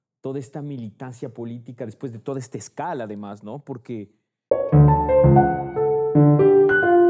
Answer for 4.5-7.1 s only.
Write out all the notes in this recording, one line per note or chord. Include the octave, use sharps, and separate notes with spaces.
C#5
D2
A5
C5
C#2
F#5
A4
D3
G4
F#6
F4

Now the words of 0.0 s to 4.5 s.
toda esta militancia política, después de toda esta escala además, ¿no? Porque